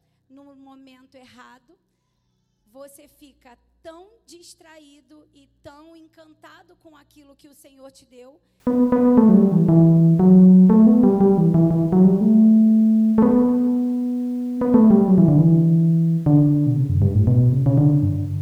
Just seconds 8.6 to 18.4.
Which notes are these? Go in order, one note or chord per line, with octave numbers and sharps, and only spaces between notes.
B3
B3
A3
F#3
G3
E3
E3
F#3
A3
B3
G3
G3
E3
E3
E3
F#3
G3
A3
A3
B3
B3
A3
G3
F#3
E3
D3
E3
D3
B2
C#3
F#2
G2
A2
B2
C#3
C#3
D3
G2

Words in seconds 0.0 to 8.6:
no momento errado, você fica tão distraído e tão encantado com aquilo que o Senhor te deu,